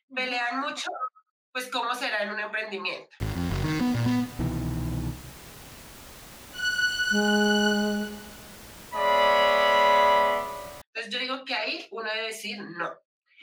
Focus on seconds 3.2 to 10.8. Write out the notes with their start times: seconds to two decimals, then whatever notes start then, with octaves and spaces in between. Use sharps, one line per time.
3.21 G#1
3.36 F2
3.50 F#1
3.64 D#3
3.81 B3
3.94 A#2
4.06 B3
4.39 C2 B2 D#3 E3
6.52 F#6
7.11 G#3
8.94 G#3 B3 C#5 D5 E5 B5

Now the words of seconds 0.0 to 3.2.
pelean mucho, pues cómo será en un emprendimiento.